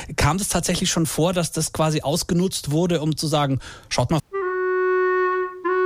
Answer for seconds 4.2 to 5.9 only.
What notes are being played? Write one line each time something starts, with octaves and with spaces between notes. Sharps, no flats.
G4
F#4
F4
F#4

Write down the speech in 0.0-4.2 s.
Kam das tatsächlich schon vor, dass das quasi ausgenutzt wurde, um zu sagen, schaut mal,